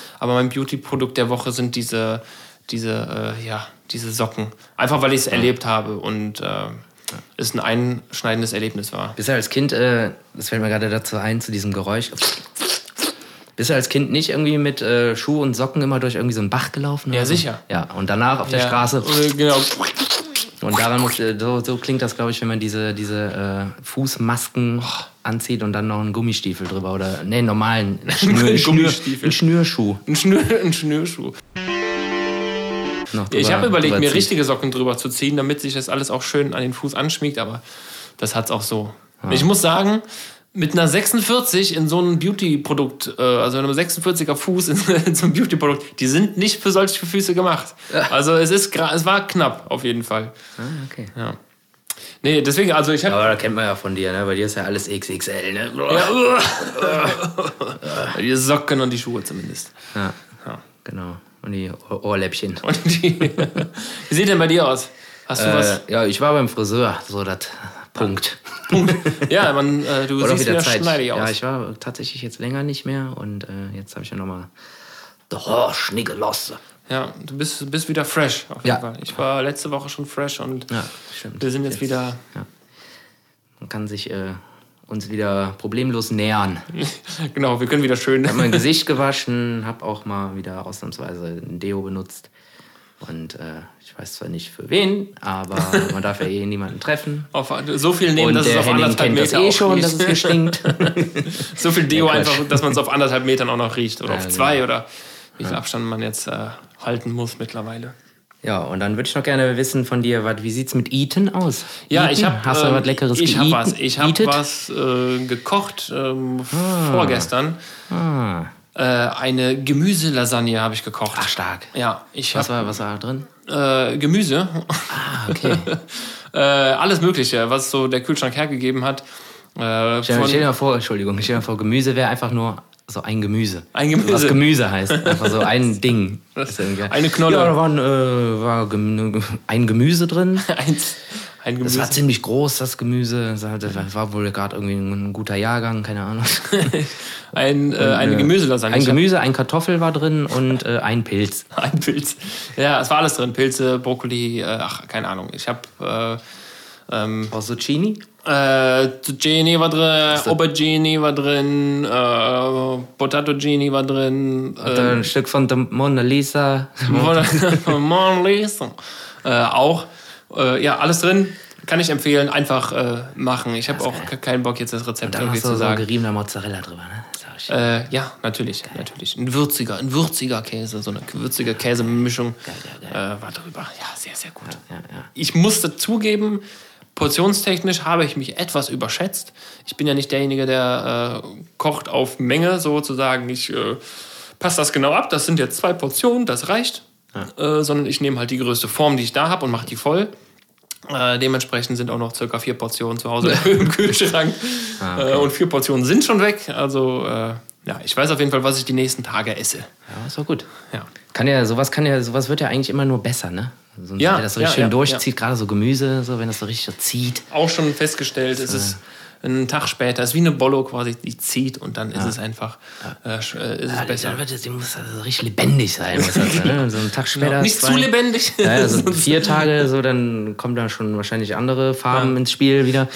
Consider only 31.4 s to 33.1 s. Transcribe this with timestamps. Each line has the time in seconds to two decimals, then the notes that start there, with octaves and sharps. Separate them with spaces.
31.57 F#3
31.67 G3 F4
31.82 A4
31.97 D4
32.12 F4
32.26 A4
32.41 A4
32.55 A4
32.71 F4
32.85 F#3 D4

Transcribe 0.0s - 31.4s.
Aber mein Beauty-Produkt der Woche sind diese, diese, äh, ja, diese Socken. Einfach weil ich es erlebt habe und äh, es ein einschneidendes Erlebnis war. Bist du als Kind, äh, das fällt mir gerade dazu ein, zu diesem Geräusch. Bist du als Kind nicht irgendwie mit äh, Schuh und Socken immer durch irgendwie so einen Bach gelaufen? Ja, so? sicher. Ja, und danach auf der Ja, Straße. äh, Genau. Und daran muss, äh, so, so klingt das, glaube ich, wenn man diese, diese äh, Fußmasken anzieht und dann noch einen Gummistiefel drüber. Oder, nee, normalen Schnür, Gummistiefel. einen Schnürschuh. Ein, Schnür, ein Schnürschuh.